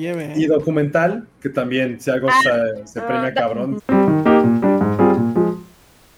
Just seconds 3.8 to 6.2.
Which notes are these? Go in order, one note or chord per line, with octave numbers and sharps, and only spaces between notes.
G3 C4
D#3
A#3 D#4 G4
A#2
G3 D4
G#2
G3 C4 F4 G#4
A#2
F3 G#3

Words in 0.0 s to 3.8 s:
lleve. y documental, que también, si algo se, se premia Ah, cabrón,